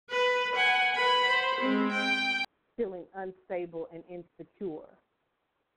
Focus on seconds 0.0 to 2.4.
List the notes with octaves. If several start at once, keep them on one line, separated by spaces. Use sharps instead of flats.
B4
F#5 G#5
B4 B5
C5
G#3 C4
G5